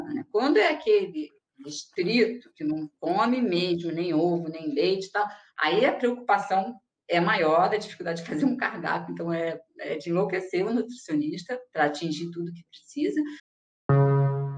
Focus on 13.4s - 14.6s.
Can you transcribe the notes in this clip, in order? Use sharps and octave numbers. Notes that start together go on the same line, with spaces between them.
C#3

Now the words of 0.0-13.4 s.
Né? Quando é aquele estrito, que não come mesmo nem ovo, nem leite tal, aí a preocupação é maior, a dificuldade de fazer um cardápio, então é, é de enlouquecer o nutricionista para atingir tudo que precisa.